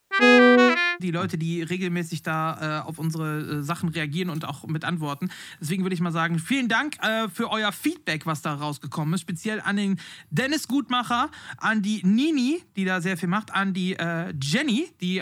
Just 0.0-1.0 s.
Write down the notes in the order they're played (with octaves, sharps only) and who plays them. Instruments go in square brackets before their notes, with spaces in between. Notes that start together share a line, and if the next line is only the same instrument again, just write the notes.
[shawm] G4
[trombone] B3 [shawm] G#4
[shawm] G4
F#4
E4
F4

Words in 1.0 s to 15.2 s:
Die Leute, die regelmäßig da äh, auf unsere äh, Sachen reagieren und auch mit antworten. Deswegen würde ich mal sagen, vielen Dank äh, für euer Feedback, was da rausgekommen ist. Speziell an den Dennis Gutmacher, an die Nini, die da sehr viel macht, an die äh, Jenny, die